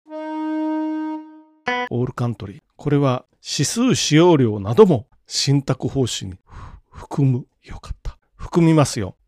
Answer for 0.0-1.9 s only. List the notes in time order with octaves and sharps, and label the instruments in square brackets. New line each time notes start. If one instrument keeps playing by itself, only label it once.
[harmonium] D#4
[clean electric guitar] B3